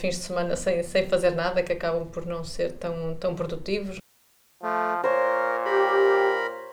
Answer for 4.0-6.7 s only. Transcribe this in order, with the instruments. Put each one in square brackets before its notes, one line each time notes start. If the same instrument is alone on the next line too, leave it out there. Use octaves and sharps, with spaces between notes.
[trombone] F3 [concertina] A3
[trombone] A#2 [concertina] A#4 [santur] C5 C#5
[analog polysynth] G4 [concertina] A#4 B5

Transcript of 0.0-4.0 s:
fins de semana sem, sem fazer nada, que acabam por não ser tão, tão produtivos,